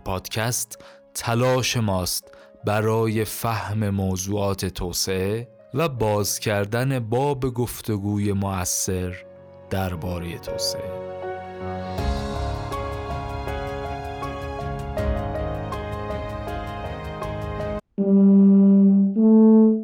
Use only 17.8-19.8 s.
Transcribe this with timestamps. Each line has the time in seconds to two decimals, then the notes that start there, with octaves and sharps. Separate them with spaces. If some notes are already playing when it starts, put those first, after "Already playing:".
17.99 G3
19.16 A3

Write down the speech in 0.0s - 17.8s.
پادکست تلاش ماست برای فهم موضوعات توسعه و باز کردن باب گفتگوی موثر درباره توسعه.